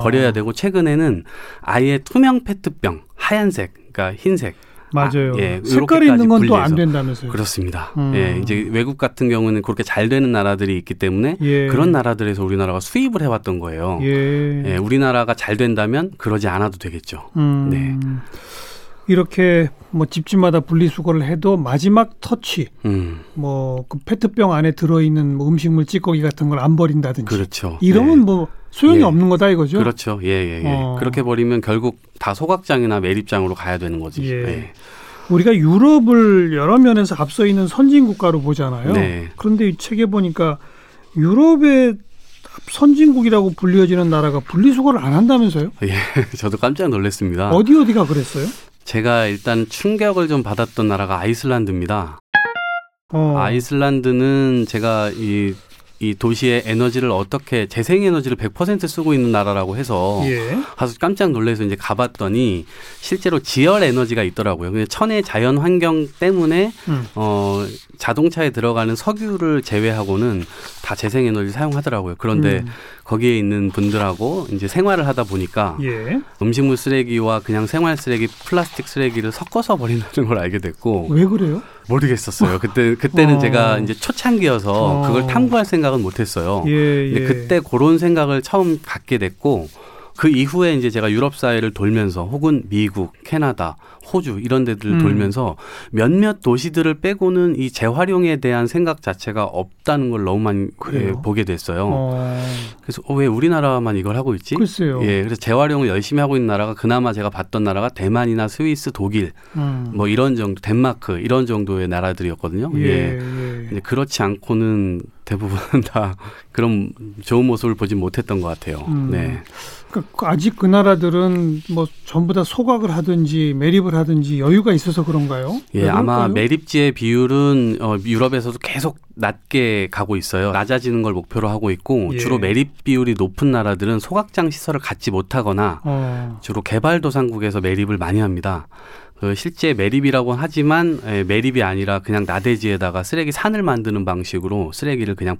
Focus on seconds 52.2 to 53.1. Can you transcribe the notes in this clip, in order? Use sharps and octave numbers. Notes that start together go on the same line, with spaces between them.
G#5
A#4
F5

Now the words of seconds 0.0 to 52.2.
버려야 되고 최근에는 아예 투명 페트병 하얀색 그러니까 흰색 맞아요. 아, 예, 색깔이 있는 건 또 안 된다면서요. 그렇습니다. 음. 예, 이제 외국 같은 경우는 그렇게 잘 되는 나라들이 있기 때문에 예. 그런 나라들에서 우리나라가 수입을 해왔던 거예요. 예. 예. 우리나라가 잘 된다면 그러지 않아도 되겠죠. 음. 네. 이렇게 뭐 집집마다 분리수거를 해도 마지막 터치, 음. 뭐그 페트병 안에 들어있는 뭐 음식물 찌꺼기 같은 걸 안 버린다든지, 그렇죠. 이러면 네. 뭐 소용이 예. 없는 거다 이거죠. 그렇죠. 예, 예, 예. 어. 그렇게 버리면 결국 다 소각장이나 매립장으로 가야 되는 거지. 예. 예. 우리가 유럽을 여러 면에서 앞서 있는 선진 국가로 보잖아요. 네. 그런데 이 책에 보니까 유럽의 선진국이라고 불려지는 나라가 분리수거를 안 한다면서요? 예, 저도 깜짝 놀랐습니다. 어디 어디가 그랬어요? 제가 일단 충격을 좀 받았던 나라가 아이슬란드입니다.